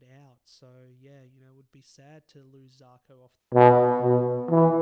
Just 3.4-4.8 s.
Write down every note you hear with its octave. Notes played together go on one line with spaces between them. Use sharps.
B2
B2
E3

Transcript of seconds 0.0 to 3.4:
out. So yeah, you know, it would be sad to lose Zarco off